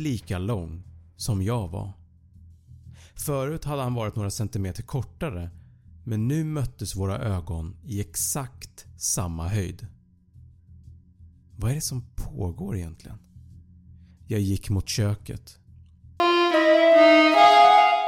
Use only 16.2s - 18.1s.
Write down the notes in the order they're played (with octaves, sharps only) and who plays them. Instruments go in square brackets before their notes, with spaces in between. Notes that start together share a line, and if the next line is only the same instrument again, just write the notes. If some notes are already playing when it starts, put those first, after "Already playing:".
Already playing: [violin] F4
[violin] E4 [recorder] D#5
[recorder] E5
[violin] D#4
[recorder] E5
[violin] G#4 [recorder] F5
[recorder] F5
F#5
F5